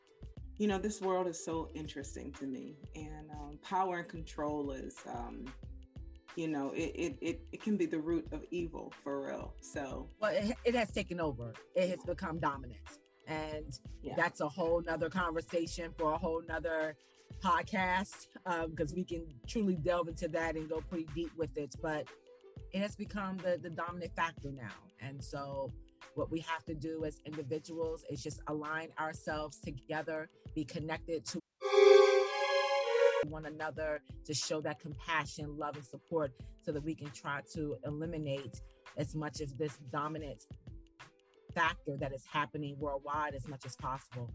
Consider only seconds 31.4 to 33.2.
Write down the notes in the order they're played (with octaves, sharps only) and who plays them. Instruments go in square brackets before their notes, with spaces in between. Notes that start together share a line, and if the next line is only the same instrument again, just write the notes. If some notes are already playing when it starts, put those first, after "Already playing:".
[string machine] G4 G#4 C5 C#6 D6
C#5 G#5 C6
A#4 B4 C#5